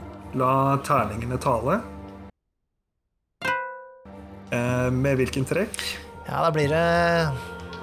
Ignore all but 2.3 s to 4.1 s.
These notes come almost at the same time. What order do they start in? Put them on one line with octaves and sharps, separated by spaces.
F5 C5 B4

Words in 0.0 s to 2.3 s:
La terningene tale.